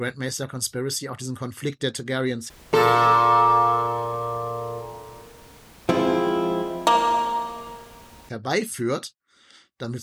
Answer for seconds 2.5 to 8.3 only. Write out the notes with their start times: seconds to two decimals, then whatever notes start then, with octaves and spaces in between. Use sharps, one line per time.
2.73 A#2 A4
5.89 F3 G#3 C4 E4
6.87 A#3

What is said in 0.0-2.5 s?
Grandmaster Conspiracy auch diesen Konflikt der Targaryens